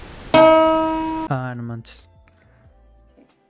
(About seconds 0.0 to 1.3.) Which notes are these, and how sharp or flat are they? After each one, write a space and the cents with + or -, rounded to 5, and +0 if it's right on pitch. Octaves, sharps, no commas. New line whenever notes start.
D#4 +45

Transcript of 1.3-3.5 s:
Ah, no manches. Sí.